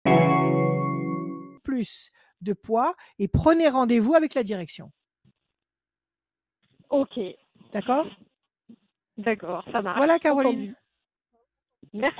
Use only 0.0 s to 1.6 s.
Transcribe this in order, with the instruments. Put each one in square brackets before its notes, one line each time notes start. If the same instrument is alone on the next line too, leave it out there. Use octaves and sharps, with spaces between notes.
[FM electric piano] C#3 E3 F#3 C#6 C7